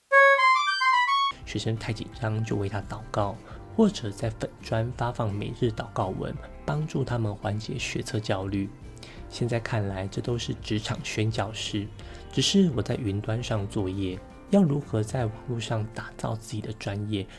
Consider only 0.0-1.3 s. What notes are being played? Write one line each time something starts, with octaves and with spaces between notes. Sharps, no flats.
C#5
C6
D6
G6
C6
B5
C#6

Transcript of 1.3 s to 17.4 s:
学生太紧张，就为他祷告，或者在粉专发放每日祷告文，帮助他们缓解学测焦虑。现在看来，这都是职场宣教师，只是我在云端上作业。要如何在网络上打造自己的专业？